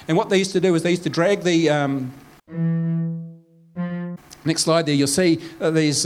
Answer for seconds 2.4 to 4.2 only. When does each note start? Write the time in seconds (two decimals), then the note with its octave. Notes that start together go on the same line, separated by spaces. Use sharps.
2.54 E3
3.77 F3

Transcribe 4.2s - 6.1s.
next slide there, you'll see uh, these.